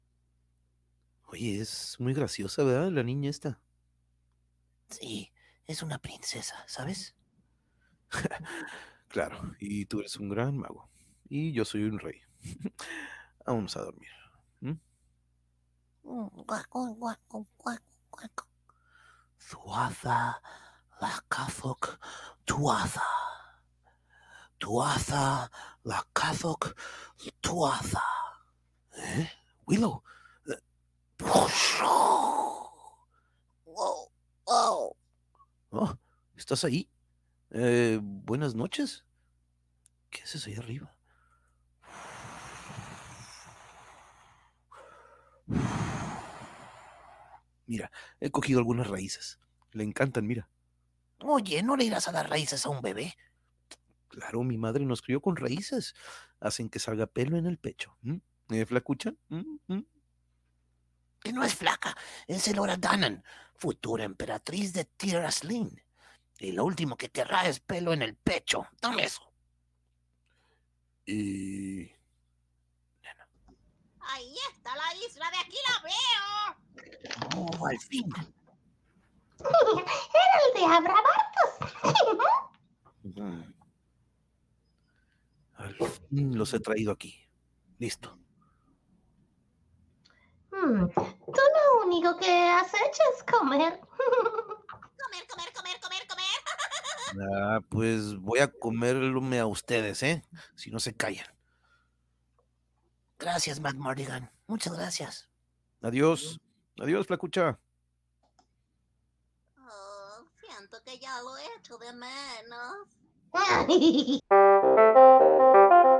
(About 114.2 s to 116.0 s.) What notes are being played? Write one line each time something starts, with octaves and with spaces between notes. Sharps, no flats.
G3
C2
A3
C4
D#2
C4
G3
F4
C4